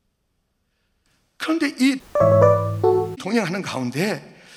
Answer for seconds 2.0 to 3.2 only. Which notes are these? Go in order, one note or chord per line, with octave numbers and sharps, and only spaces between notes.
D5
G#2 E3 C#5 E5
C#5
B4 D5
F#4 A4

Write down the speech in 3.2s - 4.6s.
동행하는 가운데